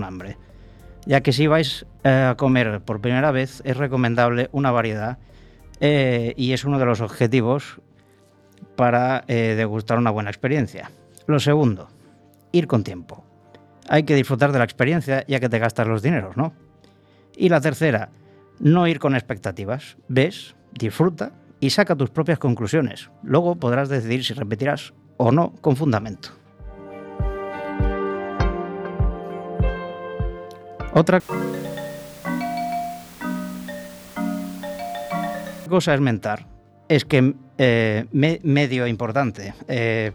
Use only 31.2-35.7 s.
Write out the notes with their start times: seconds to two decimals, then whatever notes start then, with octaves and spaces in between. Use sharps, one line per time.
31.29 D3 F3 G#3 C#4 F#4
31.41 B4
31.54 C#5
31.65 D5
31.77 D5
32.25 F3 B3 D4
32.41 F5
32.57 F5
32.72 F5
33.21 F#3 B3 D4
33.68 D5
34.16 F#3 A3 C#4
34.63 D5
34.79 F5
34.95 D5
35.11 F3 G#3 D4 F5
35.23 D5
35.35 C#5
35.47 C#5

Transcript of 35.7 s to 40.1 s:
cosa es mentar. Es que eh, me- medio importante, eh,